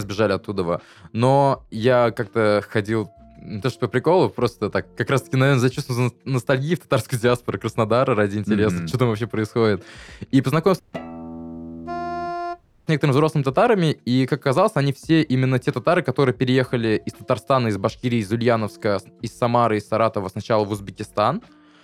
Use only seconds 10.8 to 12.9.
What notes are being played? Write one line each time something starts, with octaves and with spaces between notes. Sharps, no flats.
E2 E5
F4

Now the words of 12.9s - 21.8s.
с некоторыми взрослыми татарами, и, как оказалось, они все именно те татары, которые переехали из Татарстана, из Башкирии, из Ульяновска, из Самары, из Саратова сначала в Узбекистан,